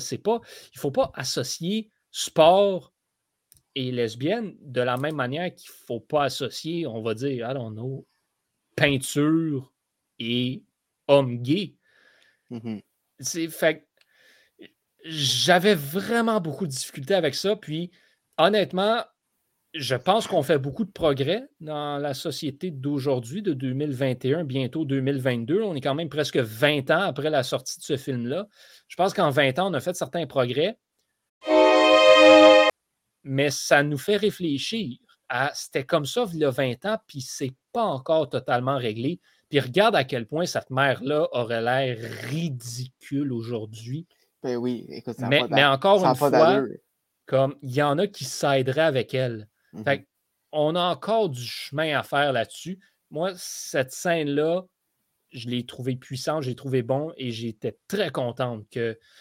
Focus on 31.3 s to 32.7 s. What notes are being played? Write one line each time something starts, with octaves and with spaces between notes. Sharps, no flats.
D#4 F#4 A4 C5 D#5
D#4 G#4